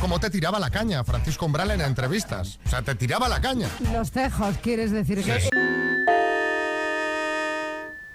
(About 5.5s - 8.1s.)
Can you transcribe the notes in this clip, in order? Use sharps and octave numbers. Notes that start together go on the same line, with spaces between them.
E2 C4 F#4 A6
D#4 F4 G4 A4 F5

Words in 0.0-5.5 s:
Cómo te tiraba la caña Francisco Umbral en entrevistas. O sea, te tiraba la caña. Los tejos, quieres decir que Sí, sí.